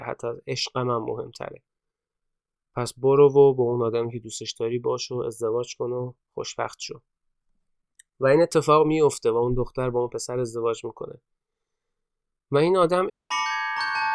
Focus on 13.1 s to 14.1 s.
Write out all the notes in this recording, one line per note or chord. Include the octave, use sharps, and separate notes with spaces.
A5 B5 D6 A#6 C#7 G7
G6 G#6
A#5 C#6 F#6 G6
A5 G6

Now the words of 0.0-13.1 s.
حتی از عشقم هم مهمتره. پس برو و با اون آدمی که دوستش داری باش و ازدواج کن و خوشبخت شو. و این اتفاق میفته و اون دختر با اون پسر ازدواج می‌کنه. و این آدم